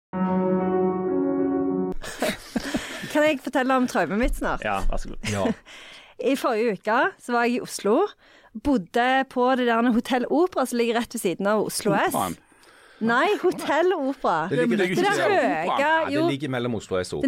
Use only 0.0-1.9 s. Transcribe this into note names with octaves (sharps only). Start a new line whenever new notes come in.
F#3
F#3
F#3
F#4
F#3
F#4
C#4
C#4
F#4
F#4
F#3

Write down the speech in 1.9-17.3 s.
Kan jeg fortelle om traumet mitt snart? Ja, vær så god. Ja. I forrige uke så var jeg i Oslo. Bodde på det der Hotell Opera som ligger rett ved siden av Oslo S. Nei, Hotell Opera. Det ligger Det høye ligger mellom Oslo S og Opera.